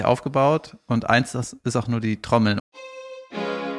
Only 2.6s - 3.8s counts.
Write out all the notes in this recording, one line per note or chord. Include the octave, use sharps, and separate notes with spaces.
C5
F3 G#3 C#4 F4 B4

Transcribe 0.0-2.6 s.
aufgebaut und eins das ist auch nur die Trommeln